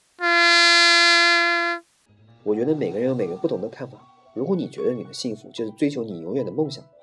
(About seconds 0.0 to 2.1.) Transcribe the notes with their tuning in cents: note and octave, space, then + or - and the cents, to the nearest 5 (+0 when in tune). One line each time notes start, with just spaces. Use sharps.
F4 -35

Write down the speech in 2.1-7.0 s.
我觉得每个人有每个不同的看法。如果你觉得你的幸福就是追求你永远的梦想，